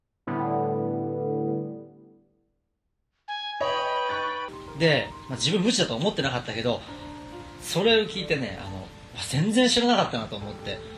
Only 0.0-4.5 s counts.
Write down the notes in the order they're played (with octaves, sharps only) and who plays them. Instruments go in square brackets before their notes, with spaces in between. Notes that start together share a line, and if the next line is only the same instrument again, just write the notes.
[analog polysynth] A2 D3 G3 B3
[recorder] G#5
[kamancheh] B4 G5 [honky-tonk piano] C#5 D#5 [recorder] B5
[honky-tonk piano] C#6 F#6 A6